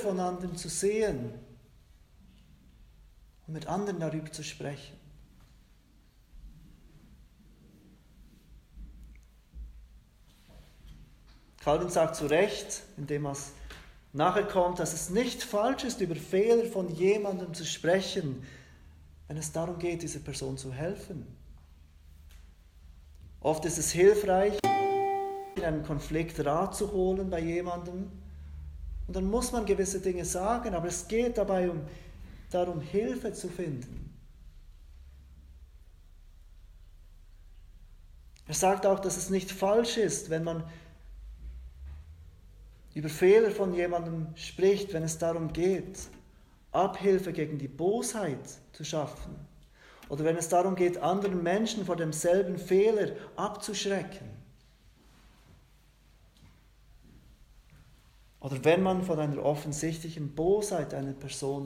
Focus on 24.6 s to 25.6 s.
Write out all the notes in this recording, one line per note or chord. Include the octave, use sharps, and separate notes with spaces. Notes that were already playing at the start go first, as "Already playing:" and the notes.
G4